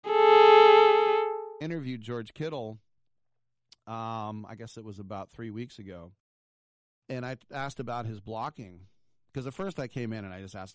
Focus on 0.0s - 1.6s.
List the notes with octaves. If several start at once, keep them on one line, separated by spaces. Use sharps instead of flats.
G#4 A4